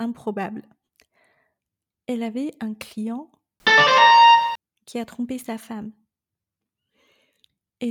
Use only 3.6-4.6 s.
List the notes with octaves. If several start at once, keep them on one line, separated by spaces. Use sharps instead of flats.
A4
D5
C5
A#5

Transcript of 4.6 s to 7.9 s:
qui a trompé sa femme. Et